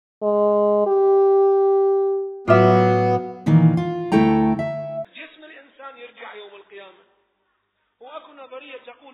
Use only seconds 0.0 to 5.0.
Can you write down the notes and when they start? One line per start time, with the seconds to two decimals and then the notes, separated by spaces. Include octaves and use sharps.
0.23 G#3
0.87 G4
2.48 A2 F#3 B3 F4 E5 D6 F6
3.46 A#2 D#3 E3 A#3
3.77 F4
4.12 D2 A3 E4 A4 G5 A#5
4.59 E5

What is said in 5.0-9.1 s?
جسم الإنسان يرجع يوم القيامة. وأكو نظرية تقول